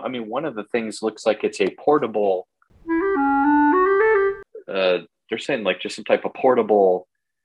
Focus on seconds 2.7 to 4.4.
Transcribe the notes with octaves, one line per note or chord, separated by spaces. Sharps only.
E4
G4
C#4
D4
F#4
G4
A4
G4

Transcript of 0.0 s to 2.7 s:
I mean, one of the things looks like it's a portable.